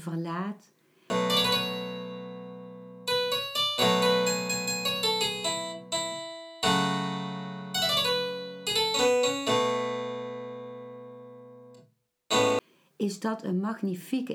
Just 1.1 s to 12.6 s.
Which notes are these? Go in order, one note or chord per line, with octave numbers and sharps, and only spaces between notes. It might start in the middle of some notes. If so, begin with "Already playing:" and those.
Already playing: B2 F#3 A3
D5
C#5
B4
C#5
B4
C#5
D5
B2 F#3 A3 C#5
B4
G#5
G#5
G#5
C#5
A4
G#4
E4
E4
C#3 F#3 A3 F#4
F#5
E5
D5
C#5
B4
G#4
A4
C#4
B3
C#4
B2 A3
A2 G#3 B3 C#4